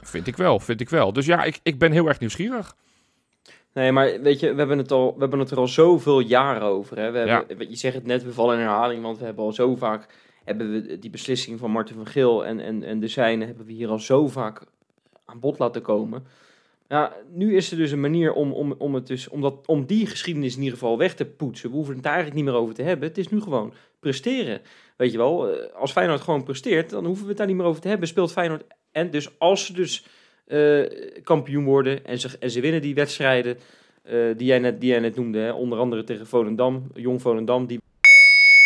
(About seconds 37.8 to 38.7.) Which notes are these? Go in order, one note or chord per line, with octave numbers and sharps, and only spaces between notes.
C#7